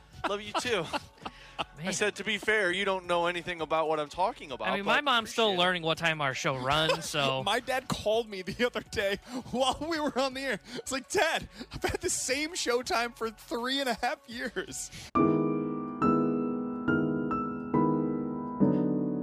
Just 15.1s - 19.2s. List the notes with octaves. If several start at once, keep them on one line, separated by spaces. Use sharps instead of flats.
D#3 G#3 B3 E4 D6
D#3 G#3 B3 E4 E6
D#3 G#3 B3 E4 F6
E6
D#3 G#3 B3 E4 B5
D3 F#3 B3 D#4